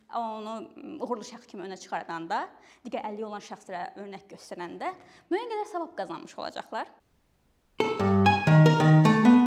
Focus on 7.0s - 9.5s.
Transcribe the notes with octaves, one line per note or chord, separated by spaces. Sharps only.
A4
G2
G#5
D#3
A#4
D#3
A3
B3